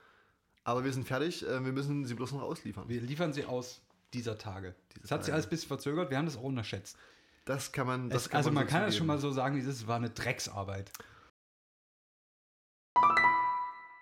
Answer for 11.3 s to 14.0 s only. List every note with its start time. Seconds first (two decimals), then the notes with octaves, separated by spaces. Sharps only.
12.96 B5
13.03 D6
13.10 E6
13.17 B6
13.24 B5